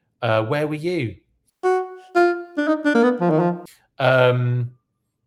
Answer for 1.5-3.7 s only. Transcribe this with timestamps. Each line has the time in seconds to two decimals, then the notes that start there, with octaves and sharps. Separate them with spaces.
1.64 F#4
2.15 F4
2.57 D4
2.67 D#4
2.85 D4
2.95 A#3
3.03 B3
3.20 F3
3.30 D#3
3.39 F3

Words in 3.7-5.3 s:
Um,